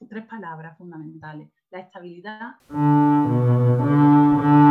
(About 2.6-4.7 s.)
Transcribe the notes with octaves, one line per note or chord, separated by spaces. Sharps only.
D3
B2
D3
D3